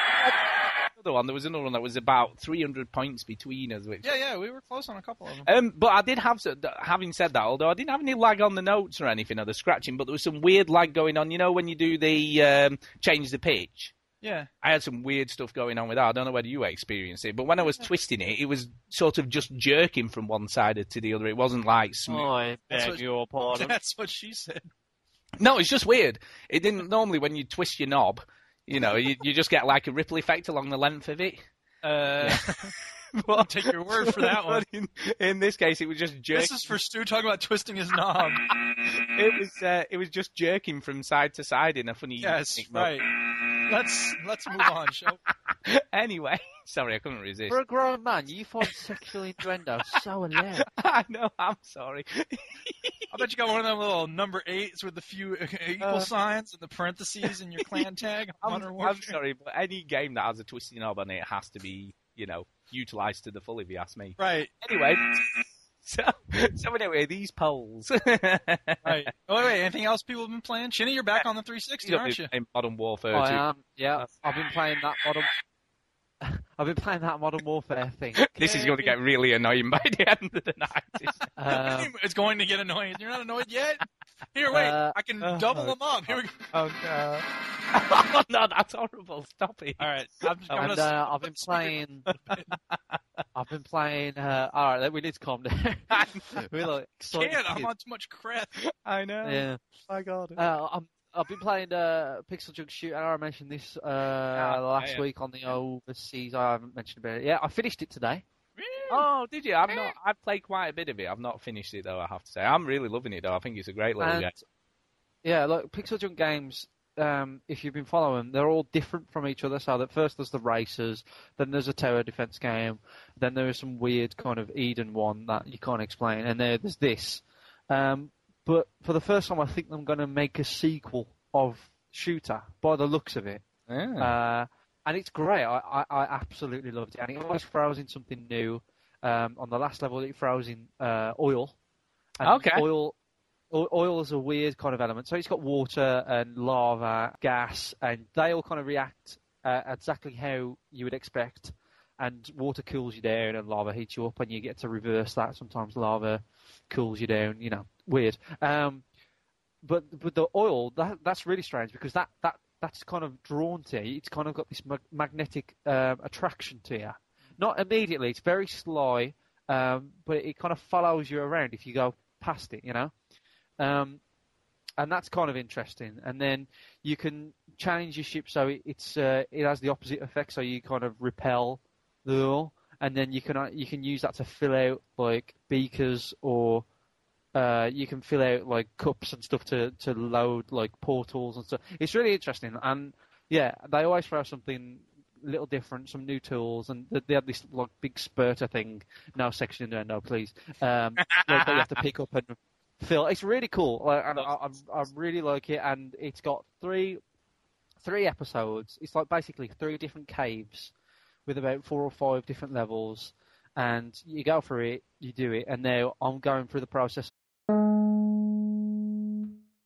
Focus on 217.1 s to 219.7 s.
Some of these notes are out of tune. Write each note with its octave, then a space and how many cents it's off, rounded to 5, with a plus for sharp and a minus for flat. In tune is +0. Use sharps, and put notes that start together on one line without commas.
G#3 +30